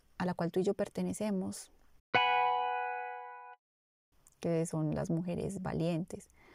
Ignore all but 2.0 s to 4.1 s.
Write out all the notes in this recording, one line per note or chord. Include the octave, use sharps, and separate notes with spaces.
B4 F#5 G#5 B5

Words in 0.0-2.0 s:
a la cual tú y yo pertenecemos,